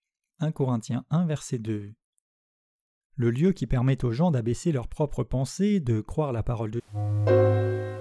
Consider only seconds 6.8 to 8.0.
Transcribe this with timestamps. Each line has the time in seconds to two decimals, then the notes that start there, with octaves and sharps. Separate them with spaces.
6.91 G#2
7.27 C4 F#4 C5